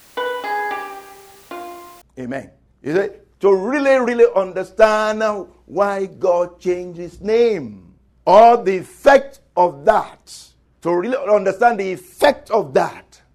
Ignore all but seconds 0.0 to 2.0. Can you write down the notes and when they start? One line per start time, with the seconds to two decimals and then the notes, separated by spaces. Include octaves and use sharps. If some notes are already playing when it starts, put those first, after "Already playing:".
0.17 B4
0.44 G#4
0.71 G4
1.51 F4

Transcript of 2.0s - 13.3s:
Amen. You see, to really, really understand why God changed his name or the effect of that, to really understand the effect of that,